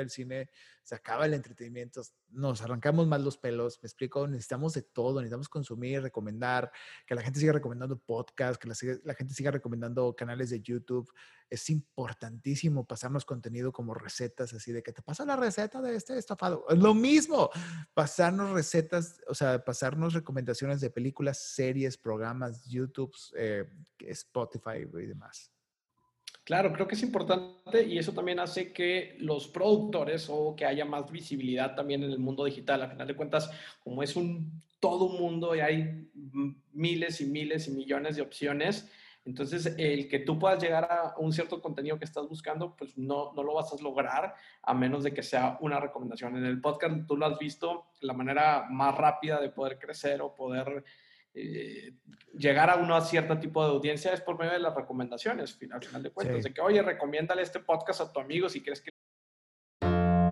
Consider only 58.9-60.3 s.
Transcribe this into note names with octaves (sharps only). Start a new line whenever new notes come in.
F2